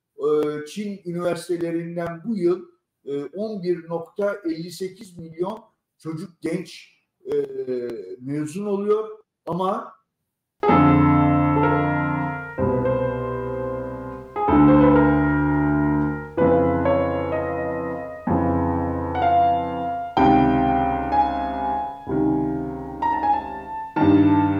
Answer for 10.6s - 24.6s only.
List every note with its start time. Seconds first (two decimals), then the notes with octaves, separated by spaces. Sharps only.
10.63 G#4
10.68 F2 D3 A4
11.56 A4
11.63 A#4
12.58 C2 B2 C5
12.72 B4
12.85 C5
14.36 G#4
14.48 D2 D3 A4
14.68 C5
14.81 B4
14.96 A#4
16.37 F2 C#3 E3 B4
16.85 C#5
17.32 D#5
18.27 F2 C#3 E3
19.15 F#5
19.22 F5
20.17 C#2 C3 D#3 G5
21.12 G#5
22.07 C#2 C3 D#3
23.02 A#5
23.13 A5
23.23 G#5
23.33 A5
23.96 G2 D#3 A5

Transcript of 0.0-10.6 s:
e, Çin üniversitelerinden bu yıl 11.58 e, milyon çocuk genç e, mezun oluyor ama